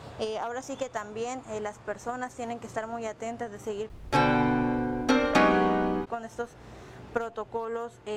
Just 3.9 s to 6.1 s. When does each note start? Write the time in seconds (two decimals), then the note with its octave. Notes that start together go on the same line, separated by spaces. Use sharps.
4.12 B2 D3 C5 G5
5.09 C4 D4 A#4 C5
5.35 F#3 G#3 B3 C#4 D#4 G4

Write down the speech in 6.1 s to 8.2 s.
con estos protocolos